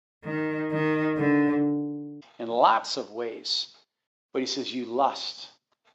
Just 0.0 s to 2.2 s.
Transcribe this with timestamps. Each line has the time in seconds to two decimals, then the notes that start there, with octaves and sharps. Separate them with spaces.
0.24 D#3
0.71 D#3
1.17 D3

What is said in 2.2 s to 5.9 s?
in lots of ways. But he says, You lust.